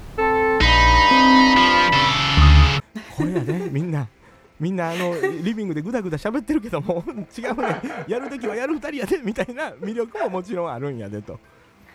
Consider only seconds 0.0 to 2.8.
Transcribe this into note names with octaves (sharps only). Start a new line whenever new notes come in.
C4 A4
A#1 G2 D#4 B5
C4
F3
C#3 A4
D2 D#6